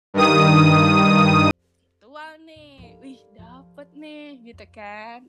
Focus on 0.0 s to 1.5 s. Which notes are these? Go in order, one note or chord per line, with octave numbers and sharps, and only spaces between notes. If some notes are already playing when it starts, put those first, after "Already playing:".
G2 D#3 D#6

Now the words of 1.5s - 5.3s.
Virtual nih. Wih dapet nih gitu kan.